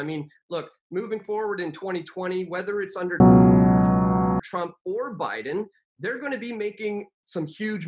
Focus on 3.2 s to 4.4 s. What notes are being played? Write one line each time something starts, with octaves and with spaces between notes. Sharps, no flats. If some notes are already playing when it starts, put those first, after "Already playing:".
Already playing: C#2 B2 F#3